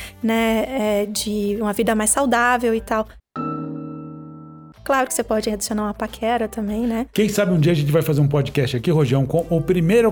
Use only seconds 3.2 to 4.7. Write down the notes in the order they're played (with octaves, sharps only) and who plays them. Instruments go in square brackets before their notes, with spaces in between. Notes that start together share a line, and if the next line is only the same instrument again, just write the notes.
[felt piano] E2 D#3 A#3 C#4 E6